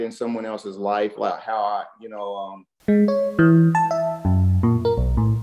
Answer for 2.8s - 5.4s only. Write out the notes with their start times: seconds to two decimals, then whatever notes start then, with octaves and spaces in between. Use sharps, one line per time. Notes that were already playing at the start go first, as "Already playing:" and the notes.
2.88 G#3
3.08 C#5
3.39 E3
3.75 A5
3.91 E5
4.25 F#2
4.63 A#2
4.85 A#4
4.97 B1
5.17 A2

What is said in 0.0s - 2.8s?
in someone else's life, like how I, you know, um,